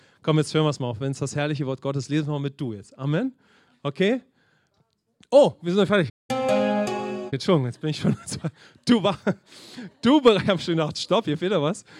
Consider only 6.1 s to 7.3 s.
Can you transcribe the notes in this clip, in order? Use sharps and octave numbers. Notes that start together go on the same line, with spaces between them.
C4
G#3
F#4